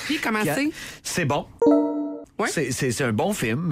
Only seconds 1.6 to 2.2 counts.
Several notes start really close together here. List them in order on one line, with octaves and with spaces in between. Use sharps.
A#4 D4 E5